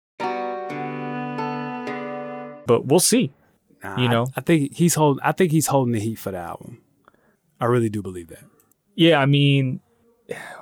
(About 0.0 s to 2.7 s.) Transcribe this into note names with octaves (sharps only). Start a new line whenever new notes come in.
G3 B3 F#4 A#5
D3 B3
A4
D3 G#4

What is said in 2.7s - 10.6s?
But we'll see. Nah, you know? I, I think he's holding. I think he's holding the heat for the album. I really do believe that. Yeah, I mean,